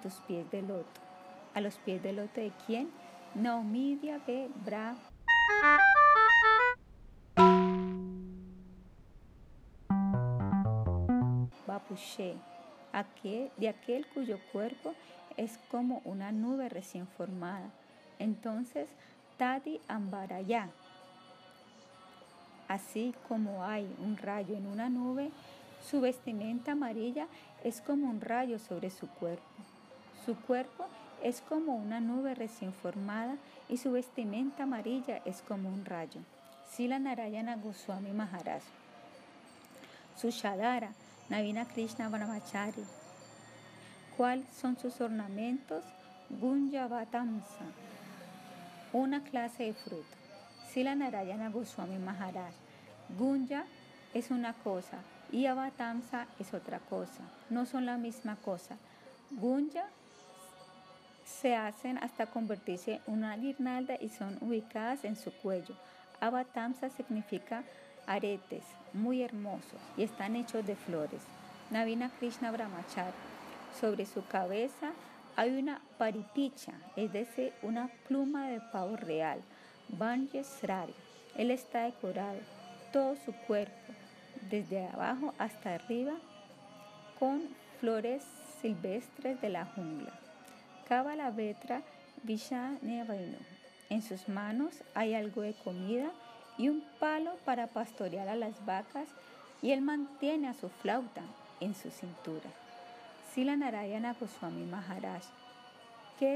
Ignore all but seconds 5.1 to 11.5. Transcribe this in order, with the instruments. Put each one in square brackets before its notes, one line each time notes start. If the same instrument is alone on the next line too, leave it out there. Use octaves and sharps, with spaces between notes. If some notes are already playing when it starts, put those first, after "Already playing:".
[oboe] A#5
G#4
D4
G5
D5
A4
A#5
A4
B4
[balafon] F#3 F#4 B5
[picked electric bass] G3
B2
G2
G3
A2
F2
B3
B2